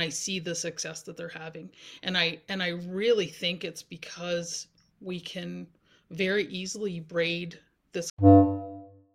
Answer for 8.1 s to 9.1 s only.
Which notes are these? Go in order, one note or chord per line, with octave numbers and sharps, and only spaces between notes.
G2